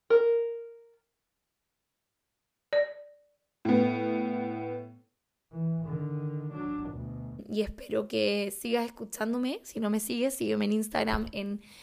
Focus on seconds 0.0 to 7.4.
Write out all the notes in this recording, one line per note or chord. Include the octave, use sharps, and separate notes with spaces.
A#4
D5
A2 B3
E3
D3 D#3
F#3 D4
D2 B2